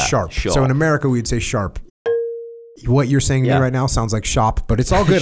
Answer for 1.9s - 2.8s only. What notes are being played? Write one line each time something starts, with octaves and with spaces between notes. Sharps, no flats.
A#4